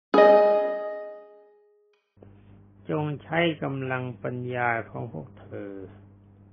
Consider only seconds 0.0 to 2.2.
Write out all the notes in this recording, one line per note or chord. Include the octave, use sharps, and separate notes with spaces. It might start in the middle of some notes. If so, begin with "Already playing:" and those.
G#4 D#5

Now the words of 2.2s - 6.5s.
จงใช้กำลังปัญญาของพวกเธอ